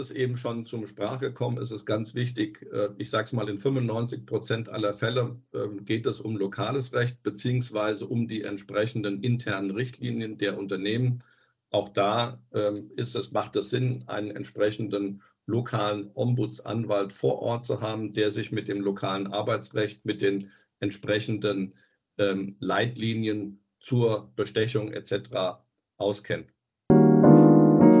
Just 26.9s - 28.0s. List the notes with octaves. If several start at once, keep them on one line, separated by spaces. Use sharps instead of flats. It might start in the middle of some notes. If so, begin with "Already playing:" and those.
Already playing: D#3 G3 A#3 C#4 F#4
D#3 G#3 B3 D4 F4
F#3 A#3 D#4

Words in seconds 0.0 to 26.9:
ist eben schon zum Sprache gekommen, ist es ganz wichtig, äh, ich sage es mal, in 95 Prozent aller Fälle ähm, geht es um lokales Recht beziehungsweise um die entsprechenden internen Richtlinien der Unternehmen. Auch da ähm, ist es, macht es Sinn, einen entsprechenden lokalen Ombudsanwalt vor Ort zu haben, der sich mit dem lokalen Arbeitsrecht, mit den entsprechenden ähm, Leitlinien zur Bestechung etc. auskennt.